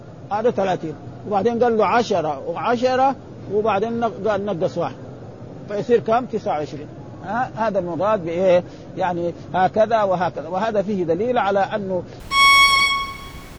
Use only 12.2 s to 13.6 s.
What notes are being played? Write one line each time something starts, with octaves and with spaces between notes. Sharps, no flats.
C#6